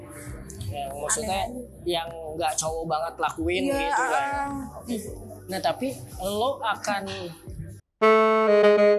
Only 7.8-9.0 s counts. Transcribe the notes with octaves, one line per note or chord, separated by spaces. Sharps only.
A3
G#3
G#3
G#3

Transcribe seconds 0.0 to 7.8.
Yang maksudnya yang nggak cowok banget lakuin iya gitu kan. ah. Nah tapi lo akan